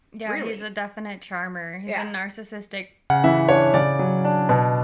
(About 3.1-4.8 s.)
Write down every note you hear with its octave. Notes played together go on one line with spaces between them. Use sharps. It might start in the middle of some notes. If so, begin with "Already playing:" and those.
Already playing: C#3 F#5
E3 E5
D4 C#5
C#3 D5
F#3
D4
B2